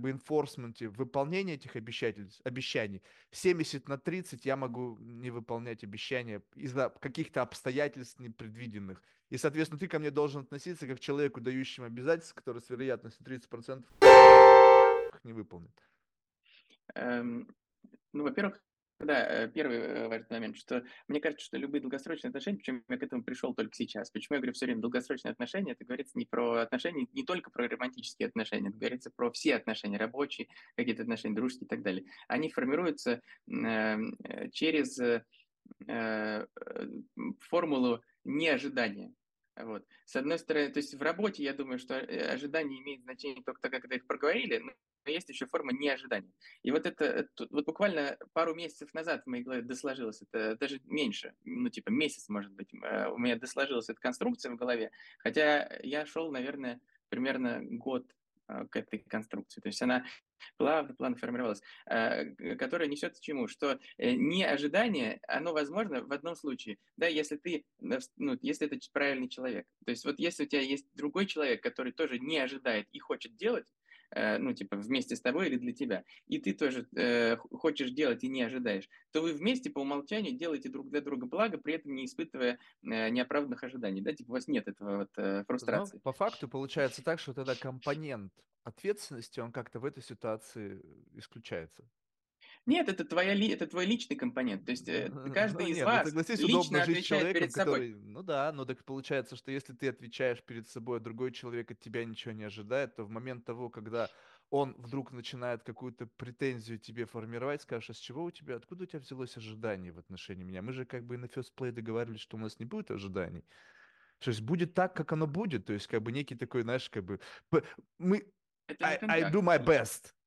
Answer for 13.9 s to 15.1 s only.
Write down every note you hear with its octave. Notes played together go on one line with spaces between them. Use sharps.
G4 A4 A#4 C5